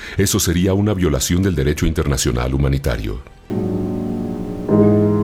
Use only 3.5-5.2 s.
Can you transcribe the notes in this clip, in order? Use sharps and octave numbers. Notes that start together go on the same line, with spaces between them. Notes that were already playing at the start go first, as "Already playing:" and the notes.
Already playing: A#1 G#2 F#3
G#2 E3 G#3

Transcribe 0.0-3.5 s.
eso sería una violación del derecho internacional humanitario.